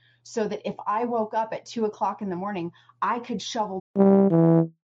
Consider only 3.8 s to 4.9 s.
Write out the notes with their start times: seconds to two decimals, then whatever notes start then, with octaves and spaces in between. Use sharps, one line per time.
3.96 G3
4.30 E3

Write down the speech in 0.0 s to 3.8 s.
so that if I woke up at two o'clock in the morning, I could shovel